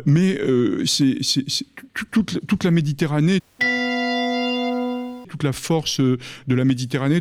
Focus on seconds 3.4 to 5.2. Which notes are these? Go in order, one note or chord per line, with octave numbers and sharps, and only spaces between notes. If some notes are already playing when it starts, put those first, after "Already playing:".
B3 F5 B6